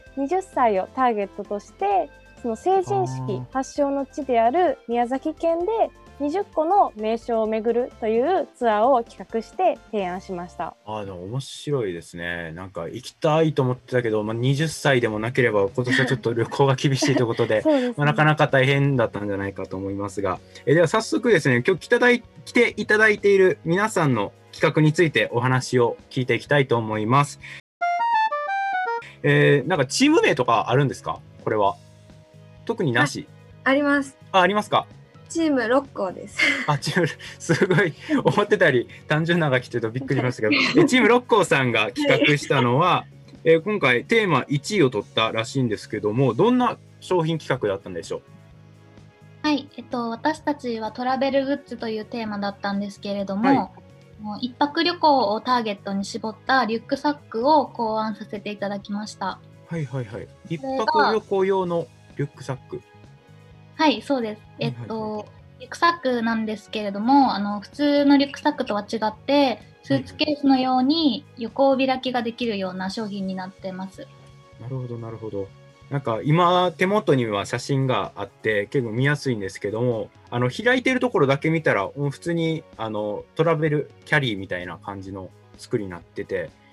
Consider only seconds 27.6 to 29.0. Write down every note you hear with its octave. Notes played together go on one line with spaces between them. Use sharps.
F5
A#5
A5
D5
G5
F#5
A#4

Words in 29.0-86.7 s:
えー、なんかチーム名とかあるんですか？これは。特になし。あります。あ、ありますか？チーム六校です。あ、チーム、すごい、思ってたより単純なのが来てるとびっくりしましたけど、 えチーム六甲さんが企画したのは、えー今回テーマ1位を取ったらしいんですけども、どんな商品企画だったんでしょう？はい、えっと、私たちはトラベルグッズというテーマだったんですけれども、はいもう一泊旅行をターゲットに絞ったリュックサックを考案させていただきました。はいはいはい。一泊旅行用のリュックサック。はい、そうです。えっと、リュックサックなんですけれども、あの、普通のリュックサックとは違って、スーツケースのように横開きができるような商品になってます。なるほど、なるほど。なんか今手元には写真があって結構見やすいんですけども、あの開いてるところだけ見たらもう普通にあのトラベルキャリーみたいな感じの作りになってて、